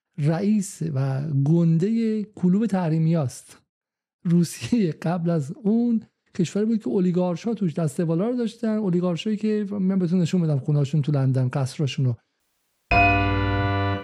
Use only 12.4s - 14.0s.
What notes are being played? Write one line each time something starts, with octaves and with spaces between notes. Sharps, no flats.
A#1 G2 D4 B4 F5 D#7